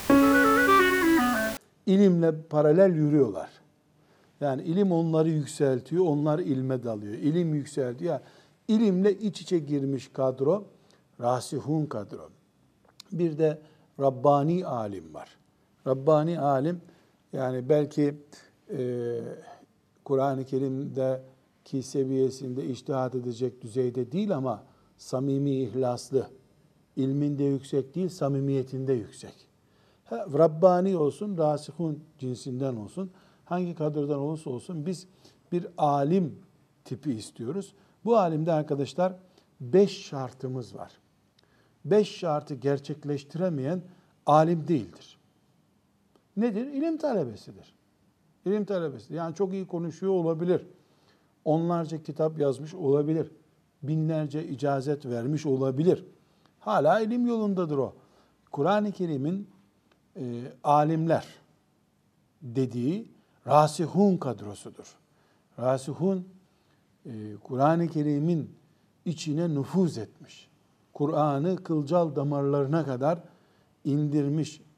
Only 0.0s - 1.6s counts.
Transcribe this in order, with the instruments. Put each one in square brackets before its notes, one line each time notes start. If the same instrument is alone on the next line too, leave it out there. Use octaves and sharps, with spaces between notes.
[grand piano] C#4
[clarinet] A4
B4
A4
B4
G4
F#4
F#4
E4
B3
A3